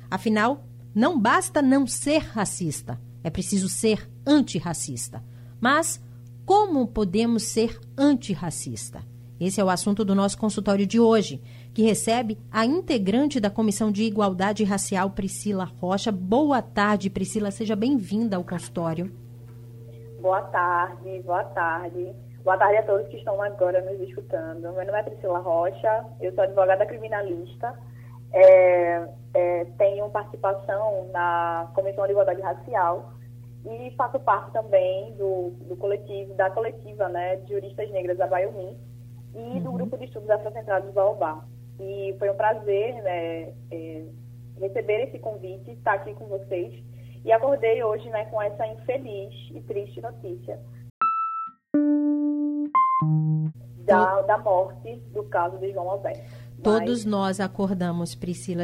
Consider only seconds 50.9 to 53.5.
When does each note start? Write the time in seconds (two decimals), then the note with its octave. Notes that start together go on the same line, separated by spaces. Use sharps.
51.01 E6
51.74 D4
52.75 C6
53.02 D#3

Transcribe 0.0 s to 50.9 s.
Afinal, não basta não ser racista, é preciso ser antirracista. Mas como podemos ser antirracista? Esse é o assunto do nosso consultório de hoje, que recebe a integrante da Comissão de Igualdade Racial, Priscila Rocha. Boa tarde, Priscila. Seja bem-vinda ao consultório. Boa tarde, boa tarde. Boa tarde a todos que estão agora nos escutando. Meu nome é Priscila Rocha, eu sou advogada criminalista. É, é, tenho participação na Comissão de Igualdade Racial e faço parte também do, do coletivo, da coletiva né, de juristas negras da Baiomim, e uhum. do grupo de estudos afrocentrados Baobá. E foi um prazer né, é, receber esse convite, estar aqui com vocês. E acordei hoje né, com essa infeliz e triste notícia